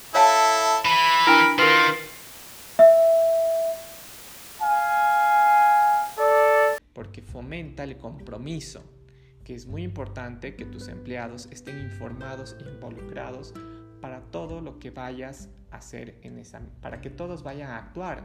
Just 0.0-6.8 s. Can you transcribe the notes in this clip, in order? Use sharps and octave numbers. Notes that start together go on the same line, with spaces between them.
E4 A4 C#5 F5 A5
E3 B5
D4 E4 A#4
D#3 F4 A#4 B4
E5
F5 G#5
A4 D5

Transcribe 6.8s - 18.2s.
Porque fomenta el compromiso, que es muy importante que tus empleados estén informados e involucrados para todo lo que vayas a hacer en esa, para que todos vayan a actuar